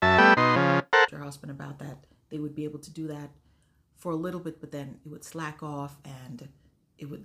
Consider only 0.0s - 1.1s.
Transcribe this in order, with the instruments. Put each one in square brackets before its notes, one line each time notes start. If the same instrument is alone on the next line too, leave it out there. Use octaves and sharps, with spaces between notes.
[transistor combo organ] F#2 E5 A5
G3 A3 B3 G5 E6
B2 D#4 C6
C#3 F3
A4 A#4 C5 F#5